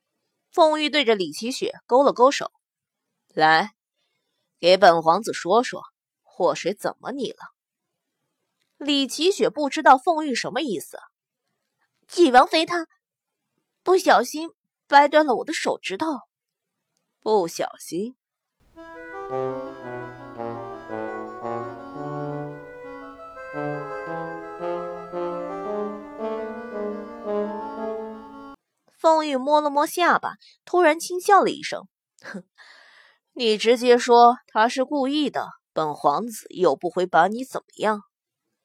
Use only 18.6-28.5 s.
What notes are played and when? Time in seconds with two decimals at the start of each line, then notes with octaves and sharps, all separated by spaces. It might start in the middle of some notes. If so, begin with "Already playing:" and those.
18.76 E4
18.95 B4
19.13 G4
19.30 C3 G4
19.48 C#4
19.66 E4
19.83 B2 B4
20.00 E4
20.18 C#4
20.36 A#2 C#4
20.53 G4
20.72 E4
20.89 A2 B4
21.06 F#4
21.25 F#4
21.42 A#2 F#4
21.60 C#4
21.78 C#4
21.95 D3 F#4
22.13 C#4
22.31 B4
22.48 B4
22.65 B4
22.83 C#4
23.01 E5
23.18 E5
23.36 C5
23.54 D3 E5
23.72 G#4
23.90 C5
24.07 E3 G#4
24.24 G#4
24.42 E5
24.60 F3 G#4
24.77 E5
24.95 E5
25.12 F3 D4
25.30 D4
25.49 G4
25.66 G#3 D4
25.83 D4
26.01 D4
26.19 A3 A#3
26.36 B4
26.54 A#3
26.71 G#3 D4
26.89 A#3
27.07 D4
27.25 G#3 E4
27.43 A3
27.59 C#4
27.78 A3 G#4
27.95 A3
28.12 C#4
28.31 C#4